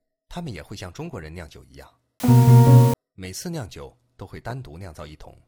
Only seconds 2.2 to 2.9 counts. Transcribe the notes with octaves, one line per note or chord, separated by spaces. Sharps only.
B3
B2 A#3
B2 A#3
B2 C#4